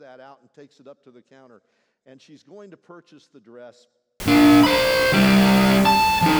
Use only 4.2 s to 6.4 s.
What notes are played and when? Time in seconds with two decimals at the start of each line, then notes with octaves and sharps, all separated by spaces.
4.27 A#2 D4
4.63 C5 B5
5.13 C2 G3
5.86 A5
6.22 F3 D#4